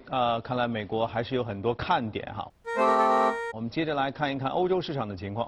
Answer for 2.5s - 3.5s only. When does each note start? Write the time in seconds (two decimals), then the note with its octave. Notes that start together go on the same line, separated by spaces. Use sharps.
2.66 A#4
2.76 A3 C4 G4 C5
2.87 A#4
2.98 A4
3.09 A#4